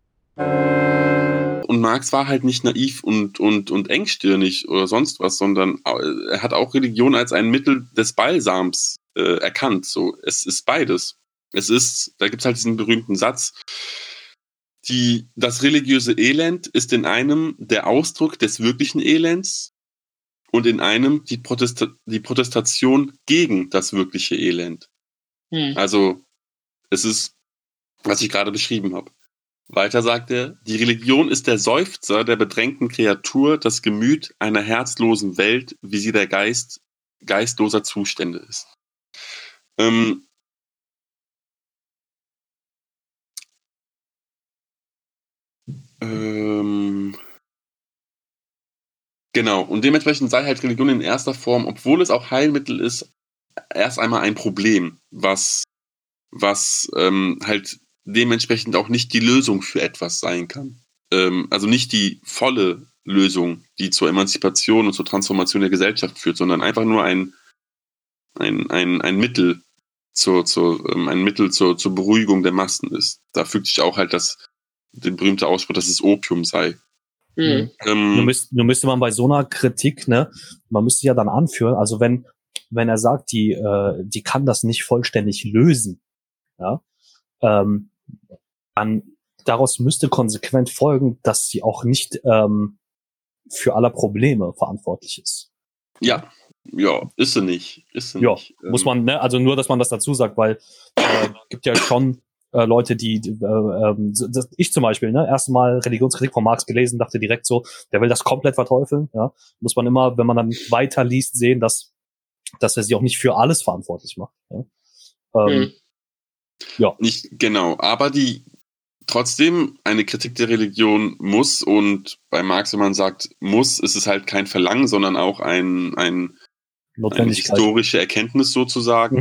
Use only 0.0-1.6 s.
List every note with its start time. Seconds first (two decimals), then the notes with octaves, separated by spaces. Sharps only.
0.40 F#2 D3 C5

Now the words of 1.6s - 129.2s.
und Marx war halt nicht naiv und, und, und engstirnig oder sonst was, sondern er hat auch Religion als ein Mittel des Balsams äh, erkannt. So, es ist beides. Es ist, da gibt es halt diesen berühmten Satz, die, das religiöse Elend ist in einem der Ausdruck des wirklichen Elends und in einem die, Protesta die Protestation gegen das wirkliche Elend. Hm. Also es ist, was ich gerade beschrieben habe. Weiter sagt er, die Religion ist der Seufzer der bedrängten Kreatur, das Gemüt einer herzlosen Welt, wie sie der Geist geistloser Zustände ist. Ähm, Ähm, genau, und dementsprechend sei halt Religion in erster Form, obwohl es auch Heilmittel ist, erst einmal ein Problem, was, was ähm, halt dementsprechend auch nicht die Lösung für etwas sein kann. Ähm, also nicht die volle Lösung, die zur Emanzipation und zur Transformation der Gesellschaft führt, sondern einfach nur ein, ein, ein, ein Mittel zur, zur, ähm, ein Mittel zur, zur Beruhigung der Massen ist. Da fügt sich auch halt das den berühmte Ausspruch, dass es Opium sei. Mhm. Ähm, nur, müsste, nur müsste man bei so einer Kritik, ne, man müsste ja dann anführen, also wenn, wenn er sagt, die, äh, die kann das nicht vollständig lösen, ja, ähm, dann daraus müsste konsequent folgen, dass sie auch nicht ähm, für alle Probleme verantwortlich ist. Ja, ja, ist sie nicht. Ist sie ja, nicht. muss man, ne, also nur, dass man das dazu sagt, weil äh, gibt ja schon äh, Leute, die, äh, ähm, ich zum Beispiel, ne, erstmal Religionskritik von Marx gelesen, dachte direkt so, der will das komplett verteufeln. Ja, muss man immer, wenn man dann weiter liest, sehen, dass dass er sich auch nicht für alles verantwortlich macht. Ja. Ähm, mhm. ja. Nicht genau, aber die trotzdem eine Kritik der Religion muss und bei Marx, wenn man sagt muss, ist es halt kein Verlangen, sondern auch ein, ein eine historische Erkenntnis sozusagen.